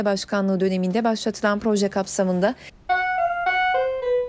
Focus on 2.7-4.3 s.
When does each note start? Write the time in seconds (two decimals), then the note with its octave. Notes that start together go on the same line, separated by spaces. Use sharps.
2.89 F#5
3.18 F5
3.46 F#5
3.74 C5
4.02 B4